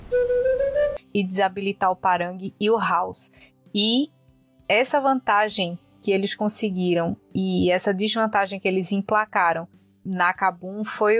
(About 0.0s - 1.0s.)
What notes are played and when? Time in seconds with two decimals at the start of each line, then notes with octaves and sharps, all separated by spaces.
0.12 B4
0.28 B4
0.43 C5
0.58 C#5
0.74 D5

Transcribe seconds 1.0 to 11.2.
em desabilitar o Parang e o House. E essa vantagem que eles conseguiram e essa desvantagem que eles emplacaram na Kabum foi